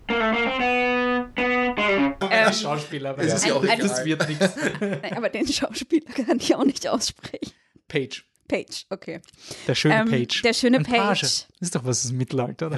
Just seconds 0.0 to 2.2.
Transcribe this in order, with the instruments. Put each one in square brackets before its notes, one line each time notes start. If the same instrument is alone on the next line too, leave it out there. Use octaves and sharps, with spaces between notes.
[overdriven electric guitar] A#3
A3
A#3
C4
B3
B3
G#3
G3
C#3